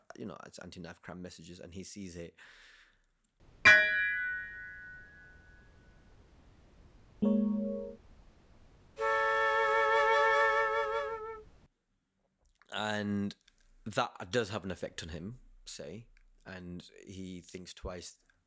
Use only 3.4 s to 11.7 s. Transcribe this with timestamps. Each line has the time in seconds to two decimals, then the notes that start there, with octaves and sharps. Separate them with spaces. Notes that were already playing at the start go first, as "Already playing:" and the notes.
3.65 F#6 G#6 A#6 B6 D7
7.22 G#3 A#3 A#4 C#5
8.98 A4 C#5